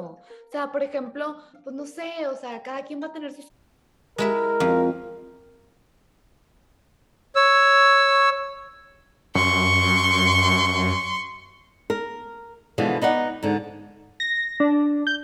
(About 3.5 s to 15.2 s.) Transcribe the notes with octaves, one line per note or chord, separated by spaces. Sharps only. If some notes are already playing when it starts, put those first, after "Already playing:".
G#3 E4 A#4 E5
F2
C#5 E6
F#2 C6 C#6
A#4
B2 D3 E3 F3 G#3
B3 D#4 D5 F#5
G#2 D3
A#6
D4
G6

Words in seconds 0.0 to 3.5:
O sea, por ejemplo, pues no sé, o sea, cada quien va a tener sus